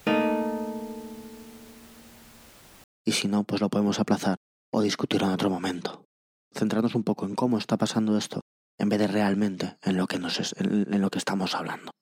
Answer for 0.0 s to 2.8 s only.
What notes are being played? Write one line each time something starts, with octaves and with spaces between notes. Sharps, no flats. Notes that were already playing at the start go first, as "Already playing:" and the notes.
A3 A#3 D#4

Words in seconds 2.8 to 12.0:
y si no, pues lo podemos aplazar o discutir en otro momento. Centrarnos un poco en cómo está pasando esto, en vez de realmente en lo que, nos es, en, en lo que estamos hablando.